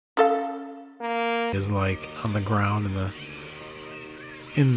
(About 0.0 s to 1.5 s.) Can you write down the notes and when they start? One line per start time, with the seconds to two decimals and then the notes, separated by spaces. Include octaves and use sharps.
0.17 C#4 A4 F5
1.01 A#3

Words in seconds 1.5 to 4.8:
is like on the ground in the in